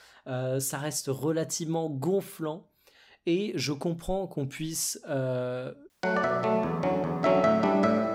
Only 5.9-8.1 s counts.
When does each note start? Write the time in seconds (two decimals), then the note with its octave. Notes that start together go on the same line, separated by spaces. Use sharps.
6.03 F#3 A3 F#5
6.17 D5
6.23 B2 E5
6.43 F#3 A3
6.63 E2
6.83 D3 F#3 C#4
7.04 E2
7.23 D3 F#3 C#4 E5
7.44 A2 E5
7.63 G3 D4
7.83 A2 E5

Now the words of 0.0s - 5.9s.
euh, ça reste relativement gonflant et je comprends qu'on puisse euh,